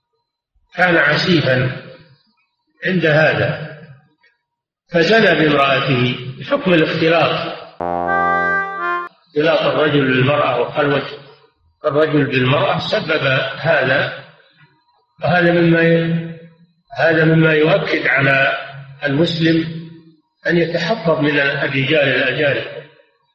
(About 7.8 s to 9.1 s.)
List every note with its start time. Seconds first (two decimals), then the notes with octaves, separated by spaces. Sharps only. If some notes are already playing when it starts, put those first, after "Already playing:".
Already playing: F2
8.08 G4
8.80 F4